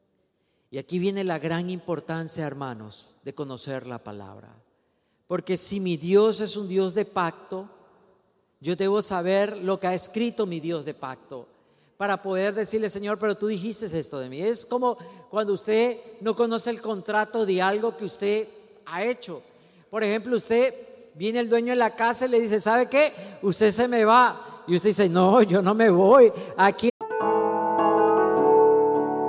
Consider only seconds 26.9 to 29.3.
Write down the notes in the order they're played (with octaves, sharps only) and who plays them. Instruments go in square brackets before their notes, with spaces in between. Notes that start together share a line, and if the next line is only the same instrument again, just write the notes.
[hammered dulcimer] A4
B4
A2 E3 G#3 A4 C#5
A2 E3 G#3 A4 C#5
G#4 B4
G#4
F#4 A4
D3 F#3 A3
D3 F#3 A3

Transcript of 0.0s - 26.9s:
Y aquí viene la gran importancia, hermanos, de conocer la palabra. Porque si mi Dios es un Dios de pacto, yo debo saber lo que ha escrito mi Dios de pacto para poder decirle, Señor, pero tú dijiste esto de mí. Es como cuando usted no conoce el contrato de algo que usted ha hecho. Por ejemplo, usted viene el dueño de la casa y le dice, ¿sabe qué? Usted se me va y usted dice, no, yo no me voy. Aquí